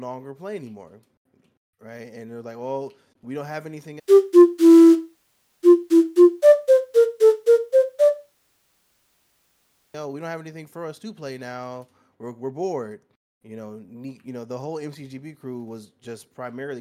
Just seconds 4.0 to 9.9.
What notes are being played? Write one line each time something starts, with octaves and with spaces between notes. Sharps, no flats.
G4
F4
E4
F4
E4
F4
D5
C5
A#4
A4
A#4
C5
D5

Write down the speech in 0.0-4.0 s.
longer play anymore, right? And they're like, well, we don't have anything